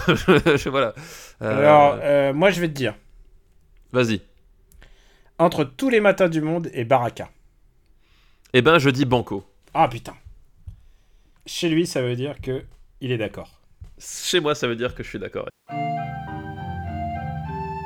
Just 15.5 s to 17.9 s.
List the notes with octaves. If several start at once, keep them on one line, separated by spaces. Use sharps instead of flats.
C3 D#3 A#3 D4 A4 F5
D2 C3 G3 G5
G2 D3 A3 D#4
F2 C3 F3 G5
D2 D3 A3 D#4 F5
D2 C3 D#3 G5
F3 C4 G4 A5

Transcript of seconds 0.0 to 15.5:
Je- voilà. Euh, Alors, euh, moi je vais te dire, Vas-y. entre tous les matins du monde et Baraka. Eh ben, je dis Banco. Ah putain. Chez lui, ça veut dire que il est d'accord. Chez moi, ça veut dire que je suis d'accord.